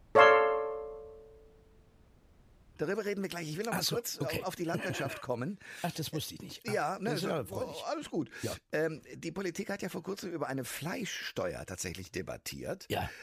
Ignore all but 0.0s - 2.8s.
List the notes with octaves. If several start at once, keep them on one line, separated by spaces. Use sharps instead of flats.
A4 C#5 D5 F5 C6 E6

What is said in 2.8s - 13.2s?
darüber reden wir gleich. Ich will noch mal Ach so, kurz okay. auf die Landwirtschaft kommen. Ach, das wusste ich nicht. Ja, ne, das ist so- ja oh, alles gut. Ja. Ähm, die Politik hat ja vor kurzem über eine Fleischsteuer tatsächlich debattiert, Ja.